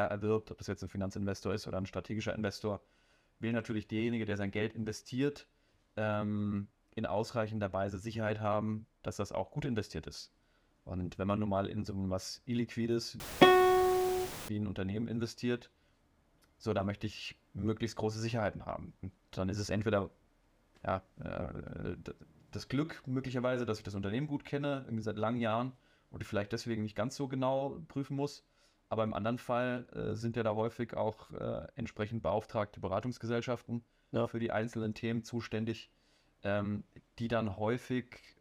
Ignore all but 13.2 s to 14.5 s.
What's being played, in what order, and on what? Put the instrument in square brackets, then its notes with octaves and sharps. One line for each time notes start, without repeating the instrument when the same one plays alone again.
[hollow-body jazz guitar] F#4